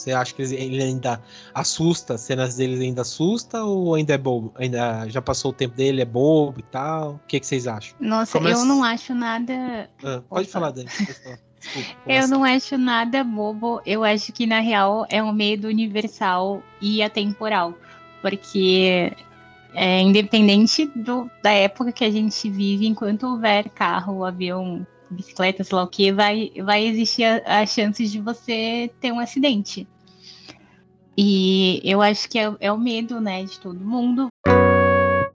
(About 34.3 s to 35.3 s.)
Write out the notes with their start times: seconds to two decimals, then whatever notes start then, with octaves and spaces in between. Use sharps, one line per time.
34.46 F#2 B3 B4 C#5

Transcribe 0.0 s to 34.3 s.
Você acha que ele ainda assusta, as cenas dele ainda assusta ou ainda é bobo? Ainda já passou o tempo dele, é bobo e tal? O que, que vocês acham? Nossa, Começa- eu não acho nada. Ah, pode Opa. falar, Dani. pode falar. Desculpa. Eu não acho nada bobo. Eu acho que, na real, é um medo universal e atemporal. Porque, é, independente do- da época que a gente vive, enquanto houver carro, avião, bicicleta, sei lá o que, vai, vai existir a, a chance de você ter um acidente. E eu acho que é, é o medo, né, de todo mundo.